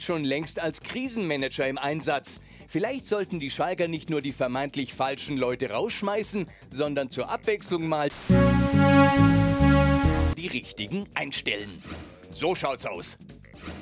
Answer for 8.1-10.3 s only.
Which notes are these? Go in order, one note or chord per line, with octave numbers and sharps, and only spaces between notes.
C#2 B2 F#3 C#4
F#2 D3 G3 C#4
A1 G#2 E3
D2 D3 G3 C#4
E1 D#2 D#3